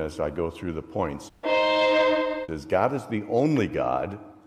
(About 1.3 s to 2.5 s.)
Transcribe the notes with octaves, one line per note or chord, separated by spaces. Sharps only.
D#4 C5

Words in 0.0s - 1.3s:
as I go through the points